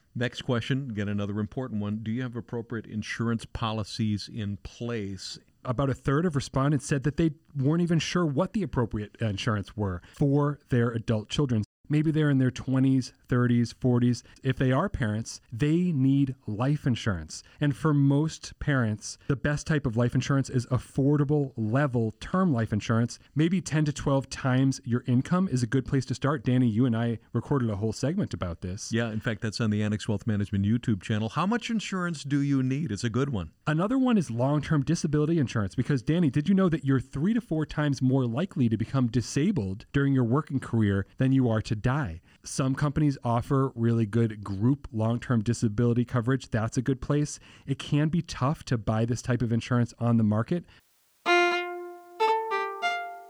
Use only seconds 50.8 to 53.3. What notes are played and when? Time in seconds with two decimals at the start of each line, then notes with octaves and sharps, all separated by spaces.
51.26 F4
52.20 A4
52.51 G4
52.82 F5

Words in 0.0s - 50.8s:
Next question, again, another important one. Do you have appropriate insurance policies in place? About a third of respondents said that they weren't even sure what the appropriate insurance were for their adult children. Maybe they're in their 20s, 30s, 40s. If they are parents, they need life insurance. And for most parents, the best type of life insurance is affordable level term life insurance. Maybe 10 to 12 times your income is a good place to start. Danny, you and I recorded a whole segment about this. Yeah, in fact, that's on the Annex Wealth Management YouTube channel. How much insurance do you need? It's a good one. Another one is long term disability insurance because, Danny, did you know that you're three to four times more likely to become disabled during your working career than you are to die? Some companies offer really good group long term disability coverage. That's a good place. It can be tough to buy this type of insurance on the market.